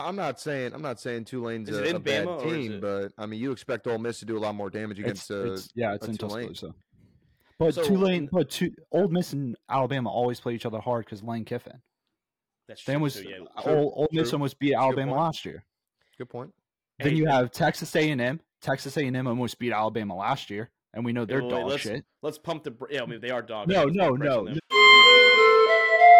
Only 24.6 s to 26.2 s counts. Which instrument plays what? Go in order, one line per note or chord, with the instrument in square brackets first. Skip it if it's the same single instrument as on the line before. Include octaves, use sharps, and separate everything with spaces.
[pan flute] G#4 [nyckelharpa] C6
[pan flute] B4
A4
E5
F5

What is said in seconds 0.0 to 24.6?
I'm not saying. I'm not saying Tulane's Is a, a bad Bama or is team, it- but I mean, you expect Ole Miss to do a lot more damage It's, against. uh, it's- yeah, it's a in Tulane. Tuscaloosa. But So- Tulane, but Tu Ole Miss and Alabama always play each other hard because Lane Kiffin. That's true. Then was too, yeah. Old, Ole Miss True. almost beat Alabama last year. Good point. Then Hey, you have Texas A and M. Texas A and M almost beat Alabama last year, and we know they're Wait, dog let's, shit. Let's pump the. Yeah, I mean they are dog. No, shit. Let's no, no, them, no.